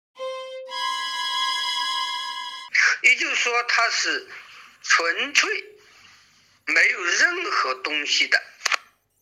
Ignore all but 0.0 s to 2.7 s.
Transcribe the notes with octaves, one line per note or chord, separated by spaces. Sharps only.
C5
B5 C6 G#6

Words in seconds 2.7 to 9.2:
也就是说它是纯粹没有任何东西的，